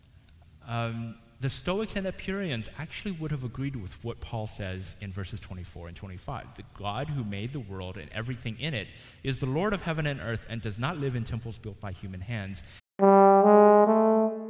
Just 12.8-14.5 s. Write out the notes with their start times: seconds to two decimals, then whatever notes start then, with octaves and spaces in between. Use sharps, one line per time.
13.01 G3
13.43 G#3
13.87 A3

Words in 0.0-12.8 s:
Um, the Stoics and Epicureans actually would have agreed with what Paul says in verses 24 and 25. The God who made the world and everything in it is the Lord of heaven and earth and does not live in temples built by human hands,